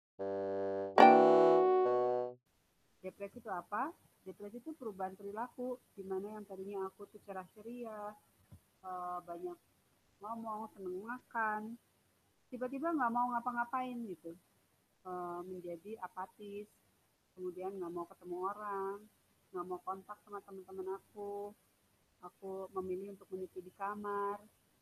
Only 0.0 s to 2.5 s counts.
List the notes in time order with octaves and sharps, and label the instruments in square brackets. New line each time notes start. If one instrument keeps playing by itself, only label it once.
[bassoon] G2
[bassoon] E3 [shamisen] A#3 D4 G5 [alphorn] F#4
[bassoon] B2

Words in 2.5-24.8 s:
Depresi itu apa? Depresi itu perubahan perilaku, di mana yang tadinya aku tuh cerah ceria, uh, banyak ngomong, seneng makan, tiba-tiba nggak mau ngapa-ngapain gitu uh, menjadi apatis, kemudian nggak mau ketemu orang, nggak mau kontak sama teman-teman aku, aku memilih untuk menepi di kamar,